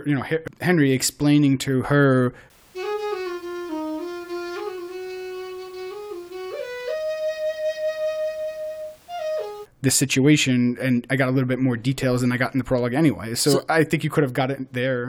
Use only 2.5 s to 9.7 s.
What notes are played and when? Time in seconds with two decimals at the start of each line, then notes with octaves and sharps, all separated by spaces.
2.75 F#4
2.83 G#4
2.97 G#4
3.12 F#4
3.26 F4
3.41 F4
3.69 D#4
3.99 F4
4.27 F4
4.56 G#4
4.67 F#4
4.78 F4
4.89 F#4
5.72 F#4
5.91 G#4
6.11 F4
6.30 F#4
6.52 D5
6.60 B4
6.88 D#5
9.08 F5
9.19 D#5
9.38 G#4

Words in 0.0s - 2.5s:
You know, Henry explaining to her